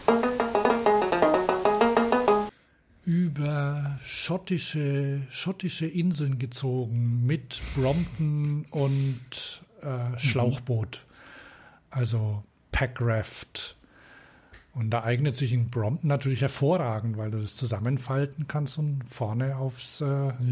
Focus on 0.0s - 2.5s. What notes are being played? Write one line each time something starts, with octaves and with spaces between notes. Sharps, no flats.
A#3
B3
A#3
G#3
B3
A#3
G#3
F#3
F3
D#3
F#3
F#3
G#3
A#3
A#3
B3
G#3